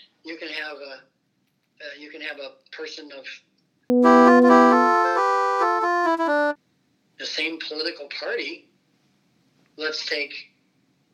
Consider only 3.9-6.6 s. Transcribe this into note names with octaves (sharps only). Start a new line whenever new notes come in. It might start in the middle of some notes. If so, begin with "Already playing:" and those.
Already playing: B3
E4 G4
F4
F4
E4 G4
F4 A4
C5
G4 B4
F4 A4
F4
E4
E4
D4